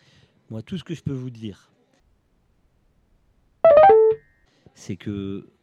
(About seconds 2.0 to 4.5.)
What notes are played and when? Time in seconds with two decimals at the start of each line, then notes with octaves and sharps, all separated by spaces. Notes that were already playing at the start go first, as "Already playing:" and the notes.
3.65 E5
3.71 D5
3.77 D#5
3.83 G5
3.89 A4